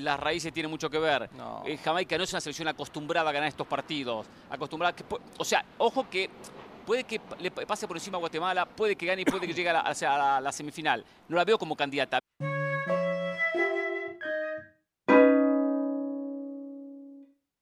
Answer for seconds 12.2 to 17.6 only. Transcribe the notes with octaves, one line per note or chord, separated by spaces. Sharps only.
D3 C#5
F3 C#5 E5
F4 G4
D#4 D#5 G6 G#6
C#4 D#4 B4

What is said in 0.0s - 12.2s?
las raíces tienen mucho que ver. Eh, Jamaica no es una selección acostumbrada a ganar estos partidos. Acostumbrada o sea, ojo que puede que le pase por encima a Guatemala, puede que gane y puede que llegue a la, semifinal. No la veo como candidata.